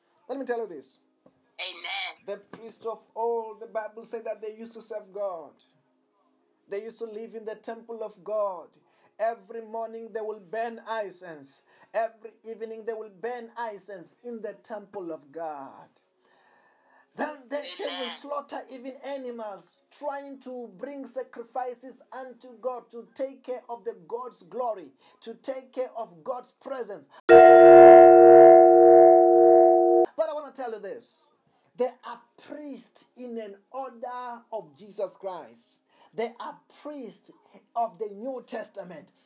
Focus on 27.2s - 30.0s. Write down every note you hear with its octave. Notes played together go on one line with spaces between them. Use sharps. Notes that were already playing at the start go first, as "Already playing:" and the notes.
F4 A#4 E5 F#5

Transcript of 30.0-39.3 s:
But I want to tell you this. They are priests in an order of Jesus Christ. They are priests of the New Testament.